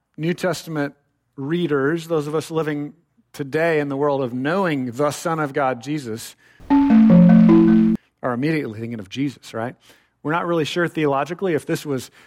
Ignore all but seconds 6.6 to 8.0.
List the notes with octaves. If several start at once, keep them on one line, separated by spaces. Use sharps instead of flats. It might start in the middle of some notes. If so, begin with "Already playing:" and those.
C#4
A3
F3
A3
E4
A3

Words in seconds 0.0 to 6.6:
New Testament readers, those of us living today in the world of knowing the Son of God, Jesus,